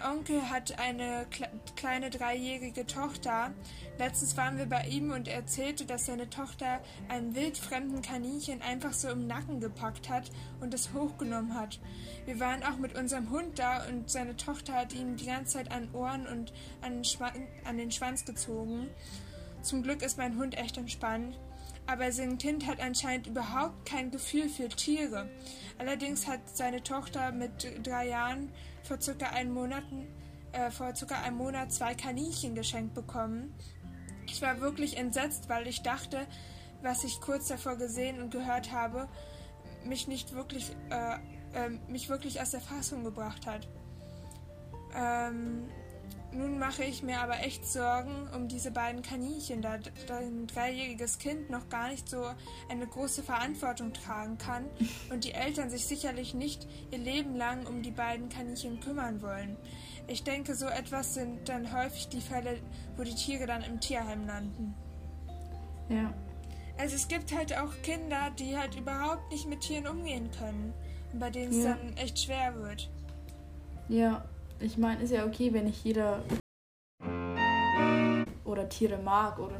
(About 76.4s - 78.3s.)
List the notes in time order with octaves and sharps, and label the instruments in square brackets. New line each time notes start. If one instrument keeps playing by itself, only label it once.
[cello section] F2
[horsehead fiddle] A3 A#5
[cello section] A#2 D#4 D5 [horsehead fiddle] F#4